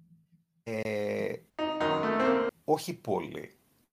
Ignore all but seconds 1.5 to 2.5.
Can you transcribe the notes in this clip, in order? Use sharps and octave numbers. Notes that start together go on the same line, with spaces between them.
D#4
F#2 D#3 F#3 D#4
A3
C4
A#3